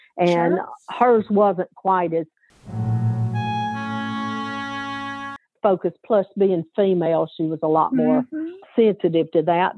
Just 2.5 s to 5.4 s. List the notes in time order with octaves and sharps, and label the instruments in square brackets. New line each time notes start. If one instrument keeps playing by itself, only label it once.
[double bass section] A#1 A2 F#3
[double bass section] A2 [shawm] G#5
[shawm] C#4